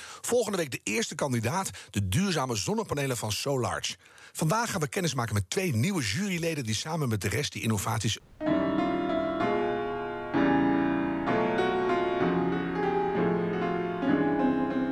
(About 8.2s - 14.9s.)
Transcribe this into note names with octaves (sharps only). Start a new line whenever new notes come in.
D#4
F#2 D#3 G3 E4
F4
E4
B2 G#3 F4
E2 C#3 E3 G3
B2 F#3 A3 F4
F#4
F4
E2 C#3 F3 F#4
F#4
G#4
G4
A2 F3 G#3
F#4
F4
C#4
G2 E3 G#3 D4
C4
C4